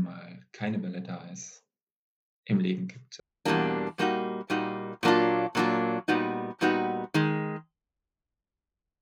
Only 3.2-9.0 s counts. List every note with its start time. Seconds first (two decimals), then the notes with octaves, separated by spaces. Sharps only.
3.45 E2 B2 G3 A#3 D4
3.98 A#2 G3 A#3 D#4 F#4
4.50 A#2 G3 A#3 D#4 F#4
5.03 A#2 F#3 A#3 D4 F4
5.55 A#2 F#3 A#3 D4 F4
6.08 A#2 G3 B3 D#4 F#4
6.61 A#2 G3 B3 D#4 F#4
7.14 D#3 G#3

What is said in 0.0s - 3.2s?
mal keine Welle da ist, im Leben gibt.